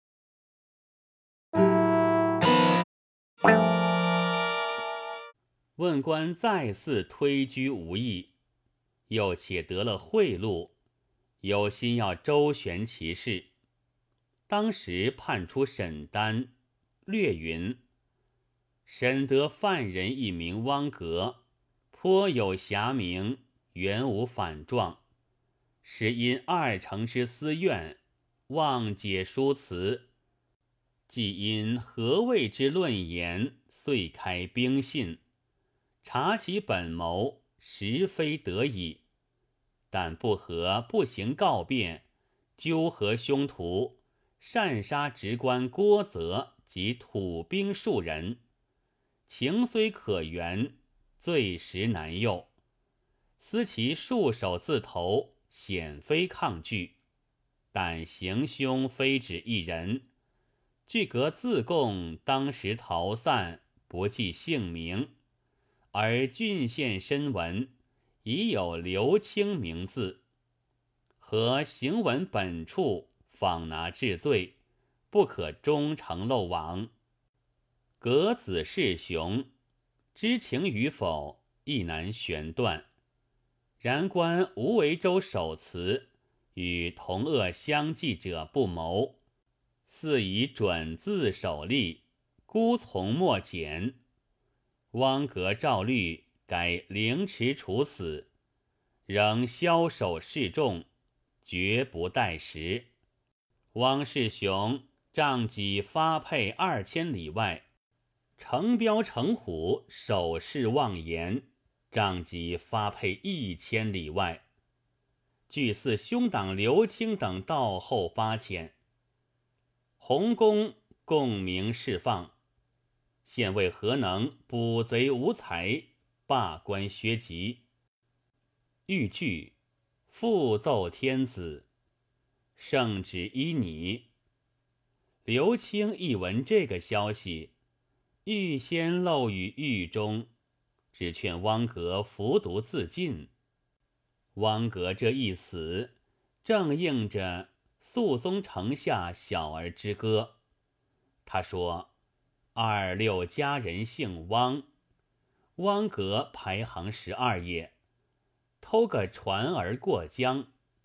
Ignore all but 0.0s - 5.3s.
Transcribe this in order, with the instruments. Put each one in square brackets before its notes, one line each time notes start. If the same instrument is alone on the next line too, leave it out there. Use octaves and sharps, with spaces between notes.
[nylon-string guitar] A2 F#3 G4 [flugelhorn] E4
[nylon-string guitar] D#3 B3 [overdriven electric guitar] F3 B5
[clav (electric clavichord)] G2 A3 [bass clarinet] F3 [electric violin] A#4 D5 [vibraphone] E5 G#5 A5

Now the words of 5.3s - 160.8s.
问官再次推居无益，又且得了贿赂，有心要周旋其事。当时判出沈丹，略云：审得犯人一名汪格，颇有侠名，原无反状，是因二成之私怨，妄解书词。既因何谓之论言，遂开兵信，察其本谋，实非得已。但不和不行告变，纠合凶徒，擅杀直官郭泽及土兵数人，情虽可原，罪实难宥。思其束手自投，显非抗拒，但行凶非止一人。具格自供，当时逃散，不记姓名，而郡县申文已有刘清名字，和行文本处访拿治罪，不可终成漏网。格子世雄知情与否，亦难悬断。然观吴为州守祠与同恶相济者不谋。似以准字守立，孤从莫减。汪格照律改凌迟处死，仍枭首示众，绝不待时。汪世雄仗己发配二千里外，程彪、程虎守势妄言，仗己发配一千里外。据似兄党刘清等到后发遣。洪公共鸣释放，县尉何能捕贼无才，罢官削籍。欲据复奏天子，圣旨依你。刘清一闻这个消息，预先漏于狱中，只劝汪格服毒自尽。汪格这一死，正应着。肃宗城下小儿之歌，他说：“二六家人姓汪，汪格排行十二也。偷个船儿过江，